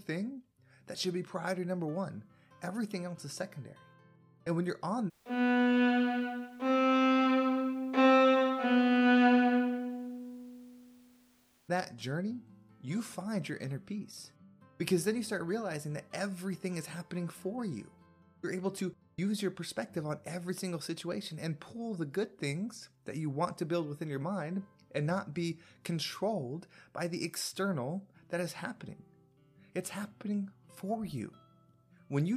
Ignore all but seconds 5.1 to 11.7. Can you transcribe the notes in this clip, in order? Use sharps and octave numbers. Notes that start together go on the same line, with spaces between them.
B3
C4
C4
B3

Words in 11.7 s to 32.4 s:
that journey, you find your inner peace because then you start realizing that everything is happening for you. You're able to use your perspective on every single situation and pull the good things that you want to build within your mind and not be controlled by the external that is happening. It's happening for you. When you